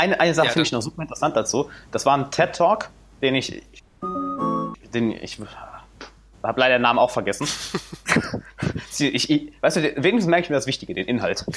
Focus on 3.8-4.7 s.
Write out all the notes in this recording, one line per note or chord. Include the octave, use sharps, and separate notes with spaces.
F#3 D#6
C#4
E3 A3 C4 C#6